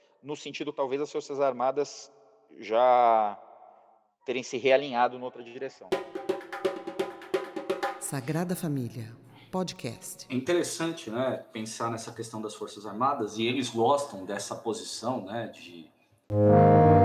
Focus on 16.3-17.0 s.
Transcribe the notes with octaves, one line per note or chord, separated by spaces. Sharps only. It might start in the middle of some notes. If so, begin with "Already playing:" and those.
Already playing: G#2
D#3 A#3
G2